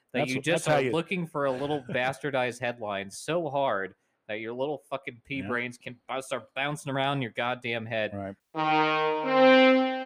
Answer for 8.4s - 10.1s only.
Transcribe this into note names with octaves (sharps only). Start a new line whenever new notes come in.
D#3
C4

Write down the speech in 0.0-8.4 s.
that That's you just are you- looking for a little bastardized headline so hard that your little fucking pea Yeah. brains can start bouncing around your goddamn head Right.